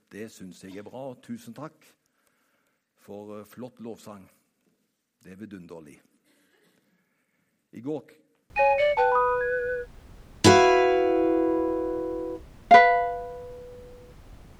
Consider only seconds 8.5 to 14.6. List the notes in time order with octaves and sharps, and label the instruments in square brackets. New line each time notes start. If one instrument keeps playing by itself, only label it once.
[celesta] C#5 A#6 D#7 [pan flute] G#5
[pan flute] D5 [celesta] C#7
[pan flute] B4 [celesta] G5 A5
[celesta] B5 D#6
G#6
[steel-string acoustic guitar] E4 F#4 B4 F5
[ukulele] B4 F5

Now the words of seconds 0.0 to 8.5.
Det syns jeg er bra. og Tusen takk for eh, flott lovsang. Det er vidunderlig. I går